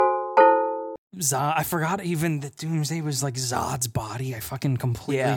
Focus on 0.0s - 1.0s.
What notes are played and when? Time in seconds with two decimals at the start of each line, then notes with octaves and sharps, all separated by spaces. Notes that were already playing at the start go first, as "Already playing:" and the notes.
Already playing: F#4 A4 C5 G#5
0.37 E4 A4 C5 A5